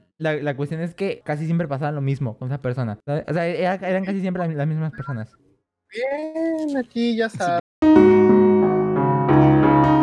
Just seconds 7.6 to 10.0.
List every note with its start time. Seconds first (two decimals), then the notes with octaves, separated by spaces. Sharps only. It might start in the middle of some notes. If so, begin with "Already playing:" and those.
7.82 D#4
7.96 G#2 F#4
8.29 G#2
8.62 G#1
8.96 C#3
9.29 C#2 D#4
9.63 C#3
9.84 D#4